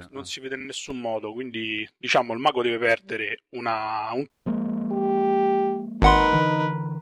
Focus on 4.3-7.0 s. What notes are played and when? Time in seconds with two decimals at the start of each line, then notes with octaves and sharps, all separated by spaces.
4.46 F3 G#3 A#3
4.92 G4
6.02 G#1 D#4 A#4 B4 F#5 C6
6.33 D3 E3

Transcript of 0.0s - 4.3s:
no, non si vede in nessun modo, quindi diciamo il mago deve perdere una- un